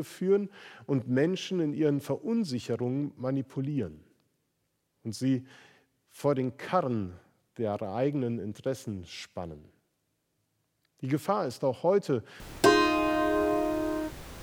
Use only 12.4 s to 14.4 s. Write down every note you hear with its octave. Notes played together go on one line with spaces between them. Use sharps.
D#4 F4 G#4 C6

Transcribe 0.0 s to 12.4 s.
führen und Menschen in ihren Verunsicherungen manipulieren und sie vor den Karren der eigenen Interessen spannen. Die Gefahr ist auch heute